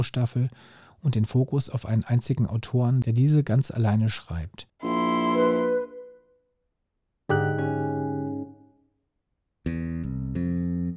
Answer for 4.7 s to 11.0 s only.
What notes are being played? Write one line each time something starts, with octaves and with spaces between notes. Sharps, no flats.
A#1 E4 C6
B4
G#2 D3 G4 F#6
C#4
E2
C2
F2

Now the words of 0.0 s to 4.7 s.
Staffel und den Fokus auf einen einzigen Autoren, der diese ganz alleine schreibt.